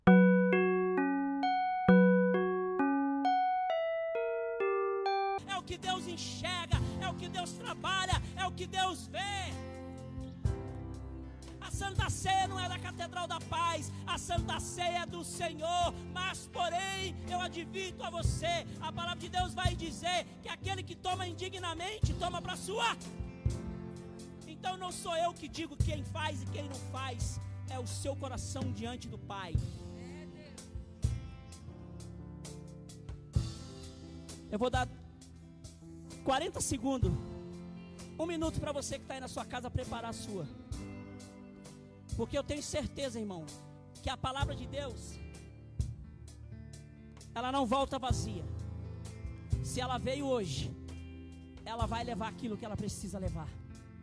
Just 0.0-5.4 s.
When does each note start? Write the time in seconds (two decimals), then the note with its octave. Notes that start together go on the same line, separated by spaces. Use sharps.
0.07 F#3 B4
0.53 F#4
0.98 C#4
1.43 F#5
1.89 F#3 B4
2.34 F#4
2.79 C#4
3.25 F#5
3.70 E5
4.15 A#4
4.60 G4
5.06 G5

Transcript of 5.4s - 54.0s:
é o que Deus enxerga, é o que Deus trabalha, é o que Deus vê. Santa Ceia não é da Catedral da Paz, a Santa Ceia é do Senhor, mas porém eu advirto a você, a palavra de Deus vai dizer que aquele que toma indignamente toma para sua. Então não sou eu que digo quem faz e quem não faz, é o seu coração diante do Pai. Eu vou dar 40 segundos, um minuto para você que está aí na sua casa preparar a sua. Porque eu tenho certeza, irmão, que a palavra de Deus, ela não volta vazia. Se ela veio hoje, ela vai levar aquilo que ela precisa levar.